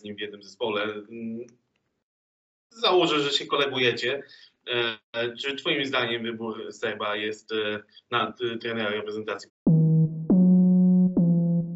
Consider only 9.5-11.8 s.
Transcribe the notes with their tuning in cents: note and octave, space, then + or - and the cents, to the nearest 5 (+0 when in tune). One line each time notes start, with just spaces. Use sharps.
D#3 +45
F#3 -25
F3 -40